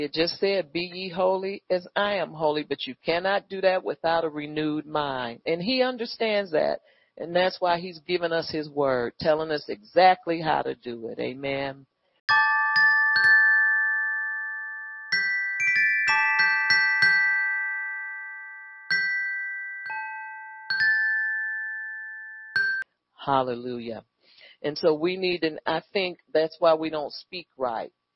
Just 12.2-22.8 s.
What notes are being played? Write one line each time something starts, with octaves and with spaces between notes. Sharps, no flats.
A5 D6 G6 A6
A6
G6
A6
G6 B6
D7
B6
A6 D7
A5 D6 G6 B6 E7
G6 B6
G6 B6
G6 B6
G6 B6
A5 G6
G6
A6
G6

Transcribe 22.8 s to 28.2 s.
Hallelujah. And so we need, and I think that's why we don't speak right.